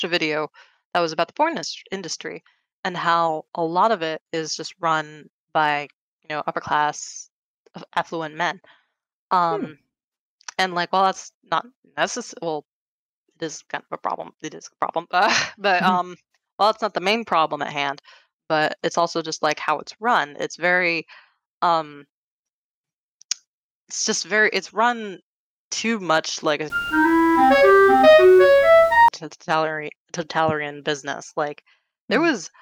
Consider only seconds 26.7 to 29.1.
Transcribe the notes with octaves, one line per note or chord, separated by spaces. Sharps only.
F6
D#4
E4
C4
C#5
G4
C4
D#5
F#4
C#5
E5
A#5